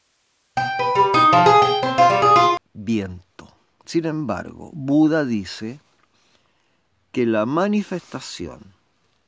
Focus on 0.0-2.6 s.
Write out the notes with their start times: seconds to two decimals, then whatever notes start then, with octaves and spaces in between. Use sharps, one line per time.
0.57 G5
0.79 B4
0.95 G3
1.14 D#4
1.33 F3
1.46 G#4
1.62 G5
1.83 C4
1.98 F4
2.10 G3
2.22 G#4
2.36 F4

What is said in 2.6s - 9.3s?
viento. Sin embargo, Buda dice que la manifestación